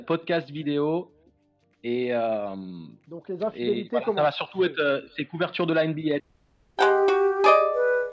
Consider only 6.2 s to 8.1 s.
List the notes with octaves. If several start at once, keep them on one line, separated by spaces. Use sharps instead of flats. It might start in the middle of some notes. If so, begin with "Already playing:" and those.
G#3 G4 F#5 G5
F#4
G#4 D5 D#5
B4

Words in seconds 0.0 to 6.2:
Podcast vidéo et, euh, Donc les infidélités, Ça va surtout être euh, ces couvertures de la NBA.